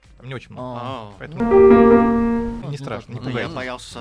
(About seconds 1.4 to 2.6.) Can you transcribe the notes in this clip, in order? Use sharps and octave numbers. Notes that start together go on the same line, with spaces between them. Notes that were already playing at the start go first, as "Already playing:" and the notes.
Already playing: A#3
G4
A#3
A#3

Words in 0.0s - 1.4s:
Там не очень много. А, Поэтому